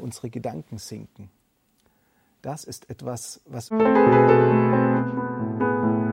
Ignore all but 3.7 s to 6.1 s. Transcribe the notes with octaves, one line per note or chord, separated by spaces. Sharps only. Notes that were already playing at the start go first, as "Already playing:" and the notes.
Already playing: A3
A4
C4
G#4 B4
B2
G#4 B4
B2 A4
A3
C4
B3
B3
A2
B3 G#4
A2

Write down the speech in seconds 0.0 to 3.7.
unsere Gedanken sinken. Das ist etwas, was